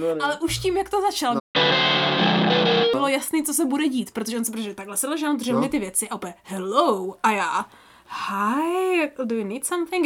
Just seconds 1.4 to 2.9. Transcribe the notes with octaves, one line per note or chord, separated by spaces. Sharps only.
D3 F#3 B4
C5
D3 F3 G#3
B4
A#4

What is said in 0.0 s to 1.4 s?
Ale už tím, jak to začal, No.